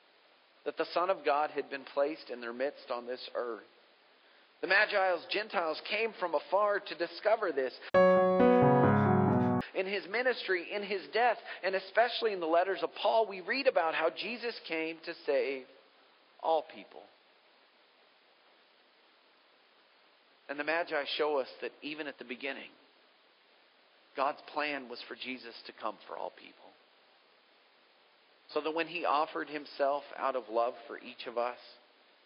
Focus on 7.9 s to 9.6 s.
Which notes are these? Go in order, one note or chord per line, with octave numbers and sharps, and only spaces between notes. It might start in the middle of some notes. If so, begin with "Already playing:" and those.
F#3 C#5
F#3
B3
C#3
G#2
F#3
B2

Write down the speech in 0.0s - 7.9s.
that the Son of God had been placed in their midst on this earth. The Magi's Gentiles came from afar to discover this.